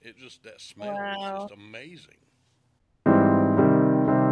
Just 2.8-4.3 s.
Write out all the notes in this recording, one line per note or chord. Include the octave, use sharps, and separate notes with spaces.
G#2 E3 G3 C4
C3 D#3 G3 C4
C3 D#3 G3 C4